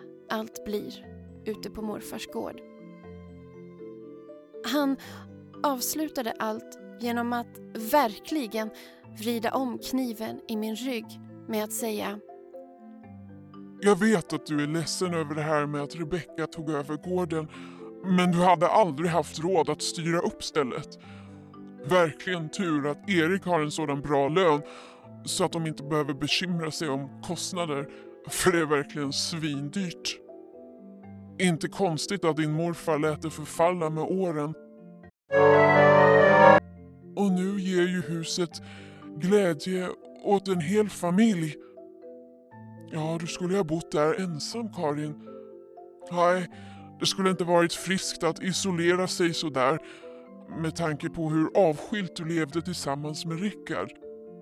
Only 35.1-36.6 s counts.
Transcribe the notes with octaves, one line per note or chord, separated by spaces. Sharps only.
G2 D3 F#3 C#5
E5
D5
D#5
G#2 D#3 G3 D5
C#5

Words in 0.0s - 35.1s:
allt blir ute på morfars gård. Han avslutade allt genom att verkligen vrida om kniven i min rygg med att säga Jag vet att du är ledsen över det här med att Rebecka tog över gården men du hade aldrig haft råd att styra upp stället. Verkligen tur att Erik har en sådan bra lön så att de inte behöver bekymra sig om kostnader för det är verkligen svindyrt. Inte konstigt att din morfar lät det förfalla med åren.